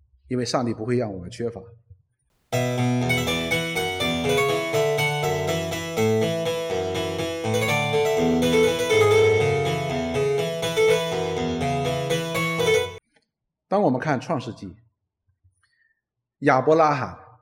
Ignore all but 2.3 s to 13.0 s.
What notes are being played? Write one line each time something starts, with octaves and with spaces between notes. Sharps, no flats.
B2 E5
B2
E2
F#5
E5
E3 D5
E3 F#5
F#2 F#5
E2 D5
C#3 B4
C#5
E3
D3 E5
D3 F#5
F#2 E5
E3 E5
E3 E5
A2 E5
E3
E3
F#2
E3
E3
A2
B4
C#5
D3 D5
D3
E5
E2
E3 B4
A4
E3 B4
B4
G#2 A4
G#4
A4
F#2
C#3
E3
E2
C#3
E3
E3 B4
A4
E3 B4
F#2
E2
C#3
E3
E3 B4
E3 C#5
F#2 B4
A4
B4